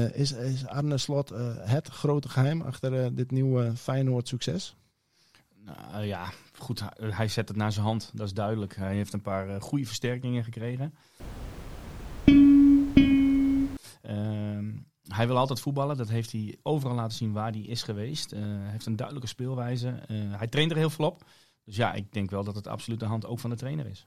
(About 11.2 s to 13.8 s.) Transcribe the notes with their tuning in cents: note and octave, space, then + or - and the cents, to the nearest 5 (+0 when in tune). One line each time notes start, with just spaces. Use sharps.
C#4 +30
C#4 -30